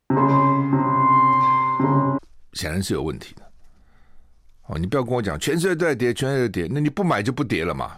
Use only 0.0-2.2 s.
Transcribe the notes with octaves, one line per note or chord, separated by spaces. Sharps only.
C3
C#3 C6
C3 C6
C3
C#3